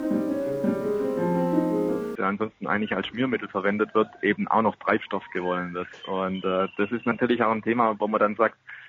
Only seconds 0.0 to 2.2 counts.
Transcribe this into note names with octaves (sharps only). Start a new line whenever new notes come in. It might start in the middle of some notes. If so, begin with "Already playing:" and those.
Already playing: C4 D#4
G3
C#4
C#3
G3
G#3
C4
F3
C4
D#4
G#3
A#3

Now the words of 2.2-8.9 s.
ja ansonsten eigentlich als Schmiermittel verwendet wird, eben auch noch Treibstoff gewonnen wird. Und äh, das ist natürlich auch ein Thema, wo man dann sagt,